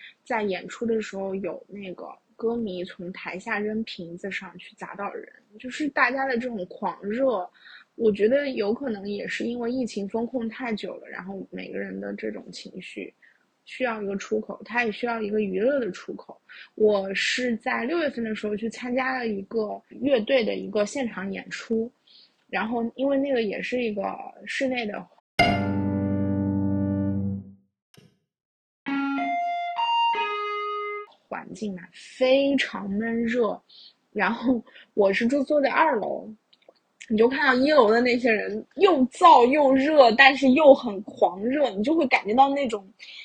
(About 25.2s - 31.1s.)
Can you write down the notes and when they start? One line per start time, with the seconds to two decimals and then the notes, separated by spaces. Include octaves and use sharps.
25.39 G2 B2 G#3 D4 F5
28.88 C#4
29.18 F5
29.78 A#5
30.15 G#4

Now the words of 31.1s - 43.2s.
环境嘛，非常闷热。然后我是住坐在二楼，你就看到一楼的那些人又燥又热，但是又很狂热，你就会感觉到那种。